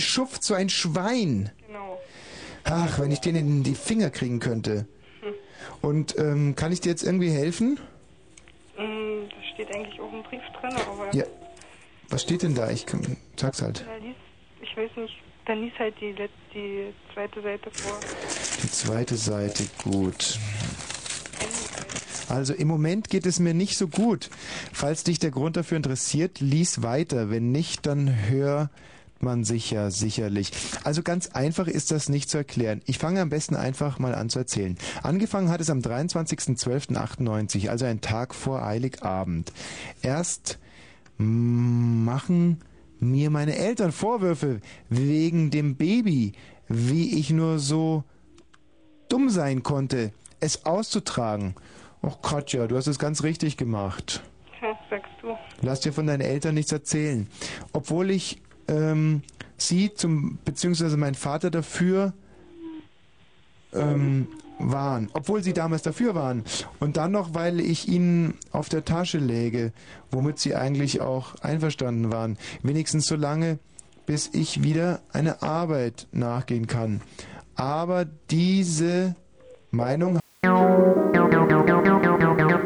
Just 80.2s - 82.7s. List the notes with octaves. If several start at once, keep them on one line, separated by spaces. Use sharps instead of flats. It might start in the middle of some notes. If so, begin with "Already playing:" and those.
F#3 A#3
G3
F#4
D#4
F3 A#3
E3 G3
D#3 F#4
F3 D#4
G3 A#3
F3 G3
E3 F#4
D#3 D#4
F3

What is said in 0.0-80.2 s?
Schuft, so ein Schwein. genau. Ach, wenn ich den in die Finger kriegen könnte. Hm. Und ähm, kann ich dir jetzt irgendwie helfen? Mm, Da steht eigentlich auch ein Brief drin, aber Ja. Was steht denn da? Ich kann, sag's halt. ich weiß nicht, dann liest halt die, die zweite Seite vor. Die zweite Seite, gut. Also im Moment geht es mir nicht so gut. Falls dich der Grund dafür interessiert, lies weiter. Wenn nicht, dann hör man sich ja sicherlich. Also ganz einfach ist das nicht zu erklären. Ich fange am besten einfach mal an zu erzählen. Angefangen hat es am 23.12.98, also ein Tag vor Heiligabend. Erst machen mir meine Eltern Vorwürfe wegen dem Baby, wie ich nur so dumm sein konnte, es auszutragen. Och Katja, du hast es ganz richtig gemacht. Ja, sagst du. Lass dir von deinen Eltern nichts erzählen. Obwohl ich ähm, sie zum beziehungsweise mein Vater dafür ähm, waren, obwohl sie damals dafür waren. Und dann noch, weil ich ihnen auf der Tasche läge, womit sie eigentlich auch einverstanden waren. Wenigstens so lange, bis ich wieder eine Arbeit nachgehen kann. Aber diese Meinung